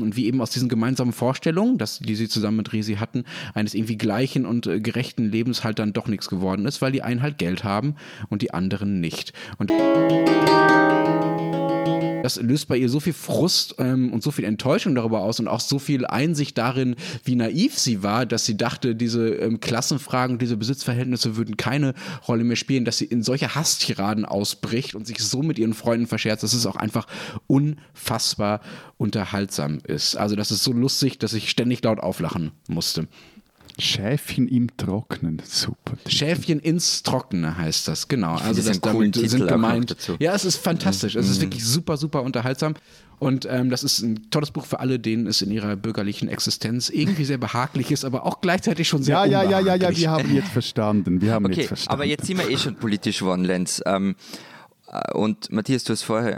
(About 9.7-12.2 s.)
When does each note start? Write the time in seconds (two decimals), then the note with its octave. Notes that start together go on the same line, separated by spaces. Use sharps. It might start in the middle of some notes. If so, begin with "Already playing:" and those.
Already playing: G#3 E4
9.79 C#4
9.95 E3
10.09 E3
10.26 G#3 D#4 G4
10.41 E3
10.47 D#4 G4
10.58 E3
10.69 C#4 D#4
10.90 G#3
11.05 E3
11.22 E3
11.38 E3
11.53 C#4
11.69 E3
11.86 E3
12.01 E3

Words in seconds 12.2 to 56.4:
das löst bei ihr so viel Frust ähm, und so viel Enttäuschung darüber aus und auch so viel Einsicht darin, wie naiv sie war, dass sie dachte, diese ähm, Klassenfragen, diese Besitzverhältnisse würden keine Rolle mehr spielen, dass sie in solche Hasstiraden ausbricht und sich so mit ihren Freunden verscherzt, dass es auch einfach unfassbar unterhaltsam ist. Also das ist so lustig, dass ich ständig laut auflachen musste. Schäfchen im Trocknen, super. Schäfchen ins Trockene heißt das, genau. Also das damit Titel sind gemeint. dazu. Ja, es ist fantastisch. Es ist wirklich super, super unterhaltsam. Und ähm, das ist ein tolles Buch für alle, denen es in ihrer bürgerlichen Existenz irgendwie sehr behaglich ist, aber auch gleichzeitig schon sehr Ja, ja, ja, ja, ja, wir haben jetzt verstanden. Wir haben Okay, jetzt verstanden. aber jetzt sind wir eh schon politisch geworden, Lenz. Ähm, äh, und Matthias, du hast vorher